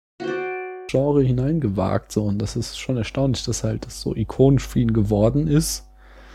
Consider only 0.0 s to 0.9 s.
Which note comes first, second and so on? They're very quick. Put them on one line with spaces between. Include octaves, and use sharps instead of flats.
F#4 C5 D5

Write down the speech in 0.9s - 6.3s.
Genre hineingewagt. So und das ist schon erstaunlich, dass halt das so ikonisch für ihn geworden ist.